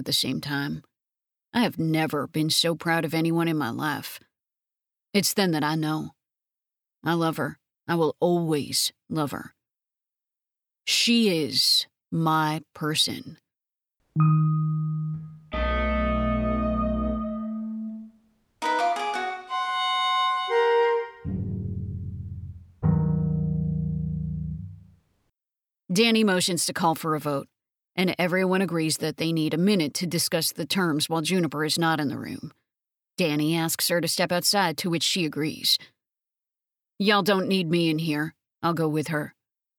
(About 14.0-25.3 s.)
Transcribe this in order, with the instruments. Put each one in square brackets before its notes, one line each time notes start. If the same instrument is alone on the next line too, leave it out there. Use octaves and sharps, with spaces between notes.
[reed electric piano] D#3 D#6
[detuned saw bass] B1 [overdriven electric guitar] A3 A5 [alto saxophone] D#5
[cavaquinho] D#4 B4 E5
F4 D6
G#4 D6
F#4 F#5
[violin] F#5 [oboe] C6
[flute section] G4 A#4 C6
[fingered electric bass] F1 C#2 G#2 F#3
[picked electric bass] D2 G2 D#3 F#3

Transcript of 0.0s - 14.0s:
at the same time. I have never been so proud of anyone in my life. It's then that I know. I love her. I will always love her. She is my person.